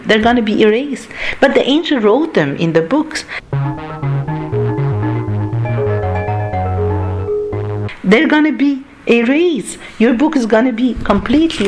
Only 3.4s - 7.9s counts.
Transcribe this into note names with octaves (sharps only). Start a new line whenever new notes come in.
C#3 C#4
D#4
D#3
A#4
C#3 F#4
C#4
D#3 D#4
F#4
A#2 G#4
D#4
C#3 F#4
G#2
A#2 D#4
F#4
G#2
D#4
A#2
A#2 D#5 G#5
G#4 C#5
G#2 A#4 D#5
F#2 C#5 F#5
D#5 G#5
G#2 F#5 A#5
D#5 G#5
F#2 C#5 F#5
A#4
G#4
D#4
A#4
A#4
G#4
G#2 F#4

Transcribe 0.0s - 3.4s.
They're going to be erased. But the angel wrote them in the books.